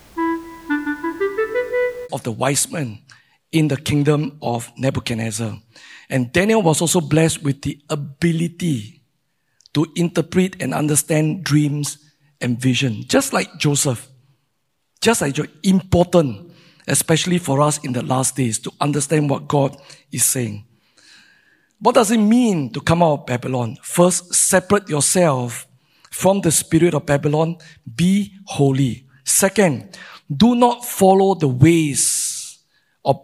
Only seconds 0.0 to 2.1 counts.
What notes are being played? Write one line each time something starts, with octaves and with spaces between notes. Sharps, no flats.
E4
D4
D4
E4
G4
A4
B4
B4